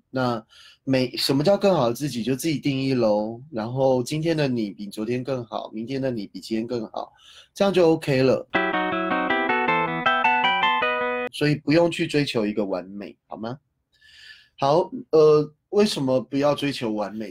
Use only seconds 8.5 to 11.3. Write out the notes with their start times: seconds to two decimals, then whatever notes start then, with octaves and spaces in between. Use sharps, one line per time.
8.55 F#3 E4 G4
8.73 F#3 D#4 F#4
8.92 F#3 E4
9.11 C4 D#4 F#4
9.30 B3 E4 G4
9.49 B3 F#4 A4
9.68 E3 A4 C5
9.88 B3
10.06 B3 E5 G5
10.24 B3 F#5 A5
10.43 F#3 G5 B5
10.62 B3 A5 C6
10.81 B3 B4 D#5
11.01 B3